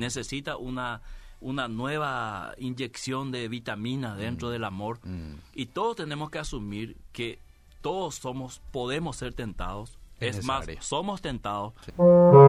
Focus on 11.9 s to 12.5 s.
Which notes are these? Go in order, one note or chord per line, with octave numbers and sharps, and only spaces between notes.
F3
C#3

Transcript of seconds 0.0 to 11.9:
Necesita una una nueva inyección de vitamina dentro mm. del amor y todos tenemos que asumir que todos somos podemos ser tentados es más, somos tentados,